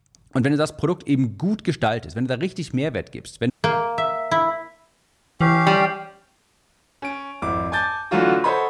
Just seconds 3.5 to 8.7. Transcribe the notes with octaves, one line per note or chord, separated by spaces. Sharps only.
A#3
E5
E4
E3 C#4 G4 F5
G3
C#4 D7
G#1 F2 E4 D6
G#5 A5 D6 G6 A6
D3 E3 F#3 A3 F4 F#4
A4 C5 C#5 D#5 F#5 B5